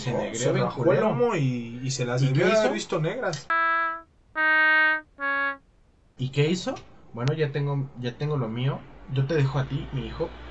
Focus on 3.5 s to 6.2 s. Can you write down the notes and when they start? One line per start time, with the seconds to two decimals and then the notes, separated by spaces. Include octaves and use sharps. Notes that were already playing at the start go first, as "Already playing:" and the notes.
Already playing: E4
4.37 D#4
5.21 C#4